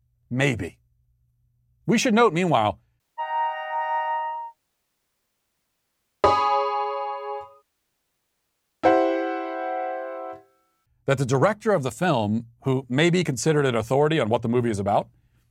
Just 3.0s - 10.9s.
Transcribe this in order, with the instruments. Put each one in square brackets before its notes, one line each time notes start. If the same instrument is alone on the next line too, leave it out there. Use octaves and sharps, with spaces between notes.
[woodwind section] D#5 F#5 G5 A#5
[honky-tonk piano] G#4 C#5 B5 D#6
[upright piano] E4 G4 C5 F#5